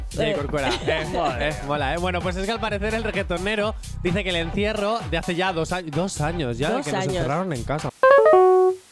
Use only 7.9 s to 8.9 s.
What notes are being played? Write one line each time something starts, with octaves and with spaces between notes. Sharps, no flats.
C5
C#5
A4
D#5
F#4